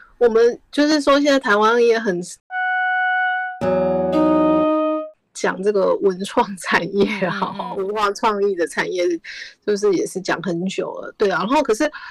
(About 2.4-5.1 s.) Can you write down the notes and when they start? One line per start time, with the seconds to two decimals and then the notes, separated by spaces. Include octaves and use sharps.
2.52 F#5
3.61 E2 F#3
4.13 D#4 D#5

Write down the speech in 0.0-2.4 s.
我们就是说，现在台湾也很